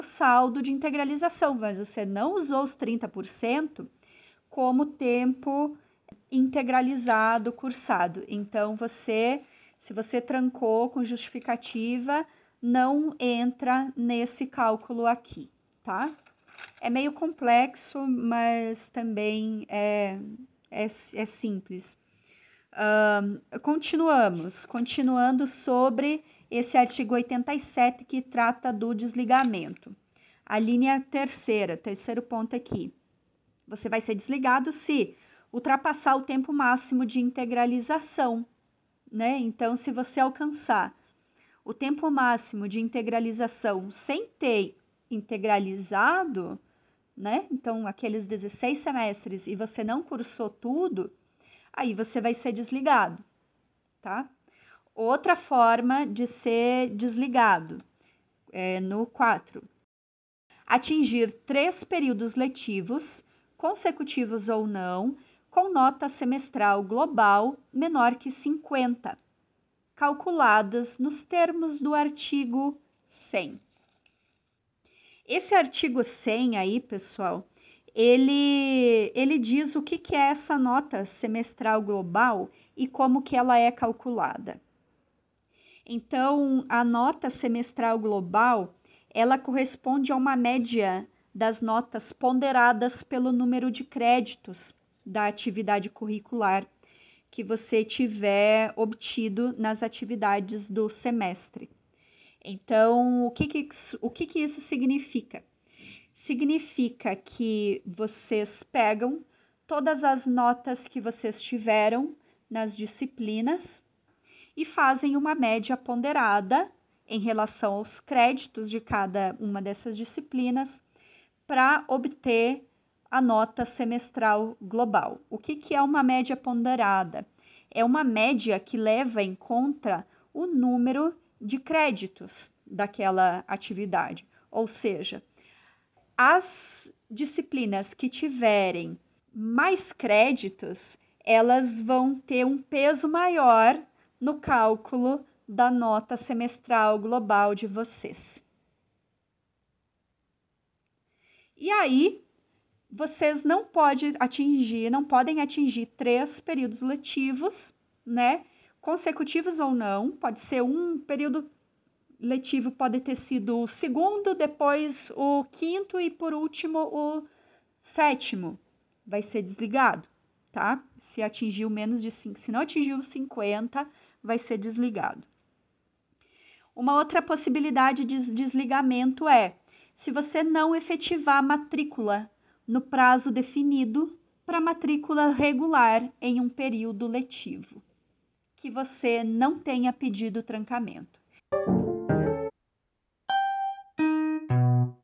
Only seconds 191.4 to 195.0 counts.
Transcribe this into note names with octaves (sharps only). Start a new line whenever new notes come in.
G4 C#5 D5
F#1 B1 A#2 D3 A#3
A3 F4
E2 D#3 G3
C#4 A4
G5
D#4
B2